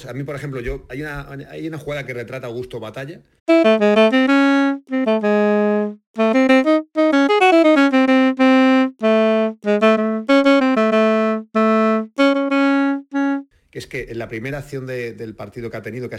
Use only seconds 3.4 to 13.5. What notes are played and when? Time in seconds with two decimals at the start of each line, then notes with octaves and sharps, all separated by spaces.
3.49 E4
3.64 A3
3.80 G#3
3.96 A3
4.12 C4
4.28 C#4
4.91 C4
5.06 A3
5.23 G#3
6.18 A3
6.34 C4
6.49 C4
6.66 D#4
6.97 D#4
7.12 C#4
7.29 G#4
7.41 F#4
7.52 E4
7.64 D#4
7.76 C#4
7.92 C4
8.07 C4
8.39 C4
9.03 A3
9.66 G#3
9.82 A3
9.97 A3
10.29 C#4
10.45 C#4
10.61 C4
10.76 A3
10.92 A3
11.55 A3
12.19 C#4
12.35 C#4
12.50 C#4
13.14 C#4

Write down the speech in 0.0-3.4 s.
A mí, por ejemplo, yo hay una, hay una jugada que retrata a Augusto Batalla,